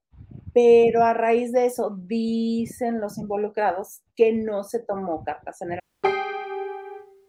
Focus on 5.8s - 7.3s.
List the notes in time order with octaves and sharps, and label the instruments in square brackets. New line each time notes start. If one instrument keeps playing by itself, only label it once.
[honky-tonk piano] G4 G#4 G5 D#6 C7